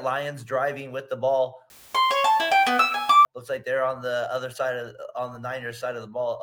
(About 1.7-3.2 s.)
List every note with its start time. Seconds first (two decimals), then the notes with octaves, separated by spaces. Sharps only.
1.95 C6
2.11 C#5
2.24 A5
2.40 E4
2.52 G5
2.67 B3
2.79 E6
2.94 G#5
3.09 D6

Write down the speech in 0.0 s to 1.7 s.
Lions driving with the ball.